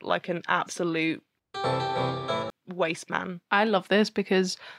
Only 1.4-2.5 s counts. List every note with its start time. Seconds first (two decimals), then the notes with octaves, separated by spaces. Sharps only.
1.55 G4
1.64 C2 C3 E3 A4
1.80 G4
1.96 C2 C3 E3
2.28 A2 E3 E4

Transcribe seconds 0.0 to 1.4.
like an absolute